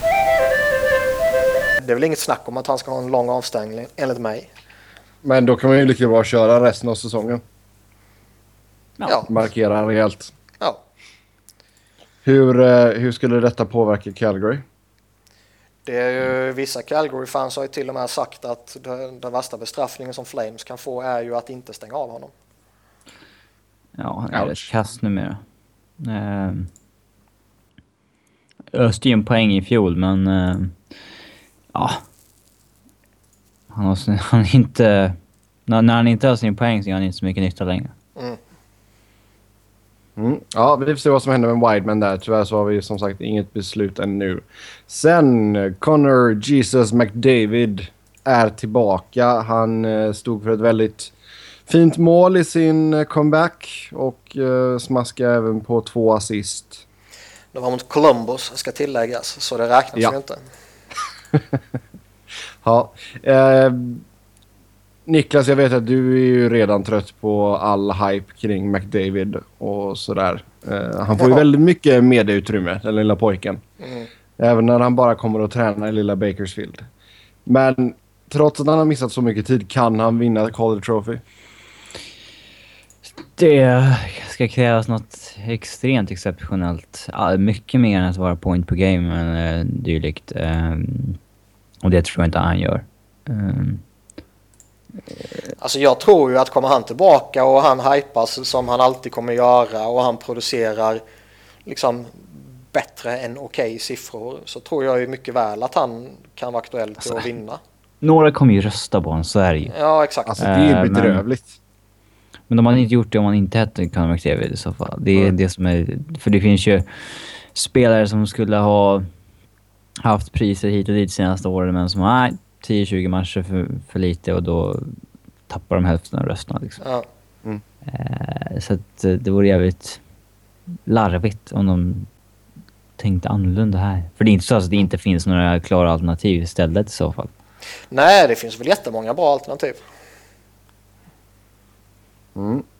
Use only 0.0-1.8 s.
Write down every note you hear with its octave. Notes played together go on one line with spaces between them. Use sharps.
E5
G5
E5
C5
D5
C5
D5
C5
E5
C5
C5
E5
D5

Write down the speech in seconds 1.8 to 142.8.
det är väl inget snack om att han ska ha en lång avstängning enligt mig. Men då kan man ju lika bra köra resten av säsongen. Ja. Ja, Markera rejält. ja. Hur, eh, hur skulle detta påverka Calgary? Det är ju, vissa Calgary-fans har ju till och med sagt att den värsta bestraffningen som Flames kan få är ju att inte stänga av honom. Ja, han är rätt kass numera. Ehm, öste ju en poäng i fjol, men... ehm, ja. Han har, han inte... När, när han inte har sin poäng så gör han inte så mycket nytta längre. Mm. Mm. Ja, vi får se vad som händer med Wideman där. Tyvärr så har vi som sagt inget beslut ännu. Sen, eh, Connor Jesus McDavid är tillbaka. Han eh, stod för ett väldigt fint mål i sin eh, comeback och eh, smaskade även på två assist. Det var mot Columbus ska tilläggas, så det räknas Ja. ju inte. Ja. Eh, Niklas, jag vet att du är ju redan trött på all hype kring McDavid och sådär. Eh, han får ju väldigt mycket medieutrymme, den lilla pojken. Mm. Även när han bara kommer att träna i lilla Bakersfield. Men trots att han har missat så mycket tid kan han vinna Calder Trophy. Det ska krävas något extremt exceptionellt. Mycket mer än att vara point per game eller eh, dylikt. Ehm, och det tror jag inte han gör. Alltså jag tror ju att kommer han tillbaka och han hypas som han alltid kommer göra och han producerar liksom bättre än okej siffror så tror jag ju mycket väl att han kan vara aktuell till Alltså, att vinna. några kommer ju rösta på honom, så är det ju. Ja, exakt. Alltså det är Eh, men- bedrövligt. Men de hade inte gjort det om han inte hette Conor McDavid i så fall. Det är Mm. det som är... För det finns ju spelare som skulle ha haft priser hit och dit senaste åren men som nej, 10-20 matcher för, för lite och då tappar de hälften av rösterna liksom. Ja. Eh, så att eh, det vore jävligt larvigt om de tänkte annorlunda här. För det är inte så att det inte finns några klara alternativ istället i så fall. Nej, det finns väl jättemånga bra alternativ. Mm.